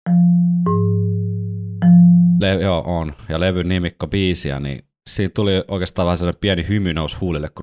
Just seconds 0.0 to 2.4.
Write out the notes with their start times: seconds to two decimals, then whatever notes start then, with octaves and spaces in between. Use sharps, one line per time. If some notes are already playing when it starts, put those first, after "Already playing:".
0.06 F3
0.67 G#2
1.82 F3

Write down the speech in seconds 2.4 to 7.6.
Le, joo, on. Ja levyn nimikko biisiä, niin siinä tuli oikeastaan vähän sellainen pieni hymy nousi huulille, kun